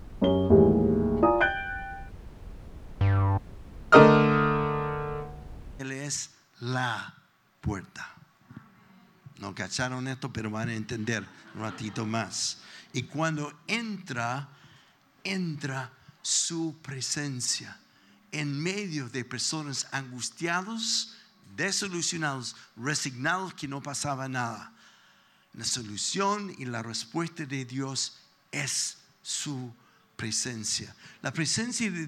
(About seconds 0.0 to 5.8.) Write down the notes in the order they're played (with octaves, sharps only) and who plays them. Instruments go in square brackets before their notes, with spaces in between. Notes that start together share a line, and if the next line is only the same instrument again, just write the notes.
[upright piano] F#2 C#4 G4 G7
A#1 D#2 A2 E3 G3 G#3
F4 D5 G#5 A#5 D#6
G5 F#6 G6 A6 D7 G7
[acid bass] G2
[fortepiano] D3 A3 A#4 D#5 D#6 F6